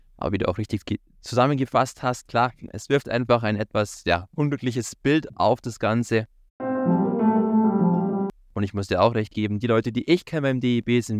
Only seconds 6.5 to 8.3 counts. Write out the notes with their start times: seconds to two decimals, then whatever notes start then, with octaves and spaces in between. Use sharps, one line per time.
6.60 C4
6.75 C4
6.86 F3
6.90 G3
7.04 A#3
7.19 A3
7.28 G3
7.35 A3
7.49 A3
7.64 G3
7.79 F3
7.93 G3
8.09 G3